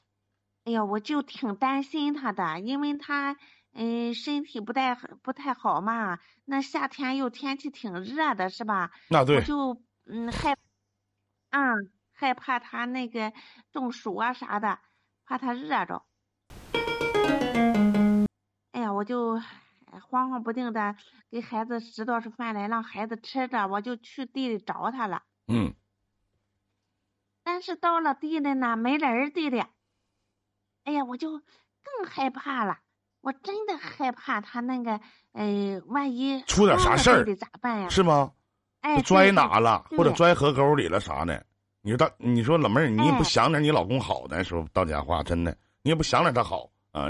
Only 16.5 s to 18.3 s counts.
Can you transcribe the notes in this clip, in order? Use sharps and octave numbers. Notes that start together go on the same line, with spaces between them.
A#4
A#4
A#4
G#4
D#4
C#4
B3
A#3
G#3
G#3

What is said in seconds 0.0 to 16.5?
哎呀，我就挺担心他的，因为他嗯身体不太不太好嘛，那夏天又天气挺热的，是吧？我那对，就嗯害，嗯害怕他那个中暑啊啥的，怕他热着。